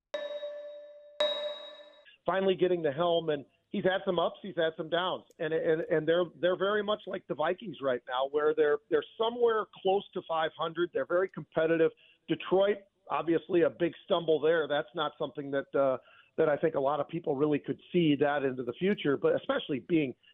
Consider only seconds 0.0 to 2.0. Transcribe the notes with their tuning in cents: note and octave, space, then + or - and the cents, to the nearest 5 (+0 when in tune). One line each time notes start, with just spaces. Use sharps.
D5 +0
D5 +10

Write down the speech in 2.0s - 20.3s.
finally getting the helm and he's had some ups, he's had some downs, and and and they're they're very much like the Vikings right now, where they're they're somewhere close to 500. They're very competitive. Detroit, obviously, a big stumble there. That's not something that uh, that I think a lot of people really could see that into the future, but especially being